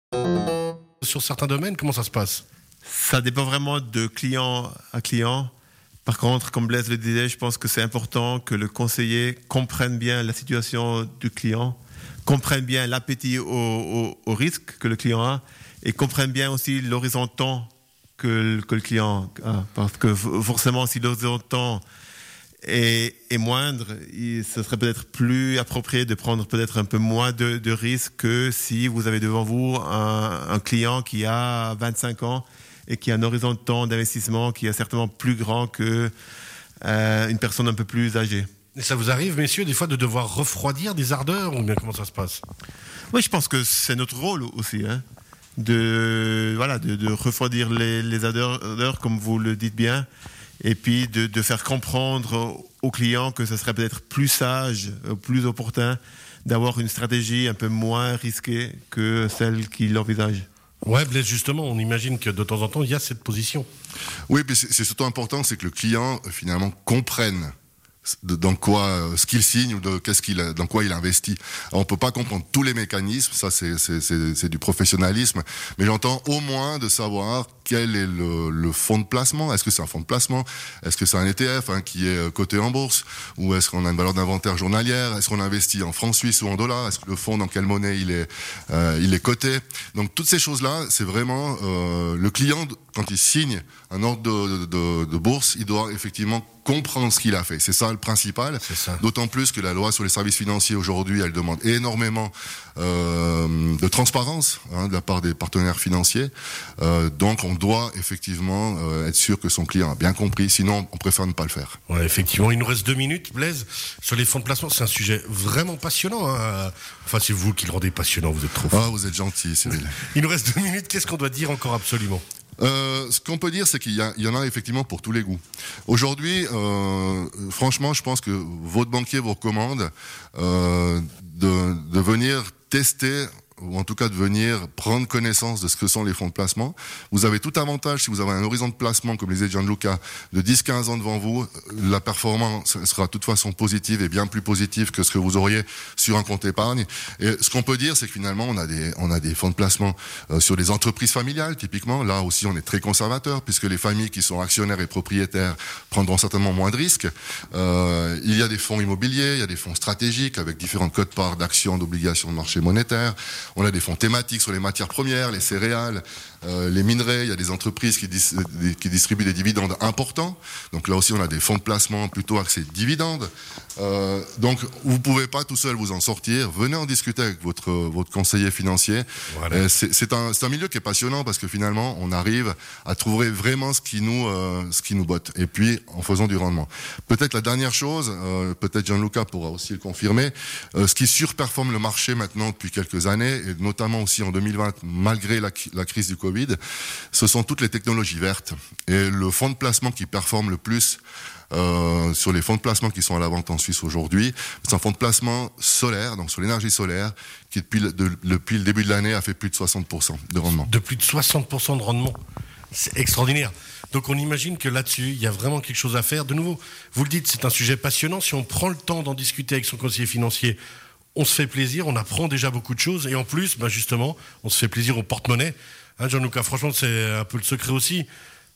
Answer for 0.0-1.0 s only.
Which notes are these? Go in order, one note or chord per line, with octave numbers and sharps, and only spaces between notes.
B2
F2
G#2
E3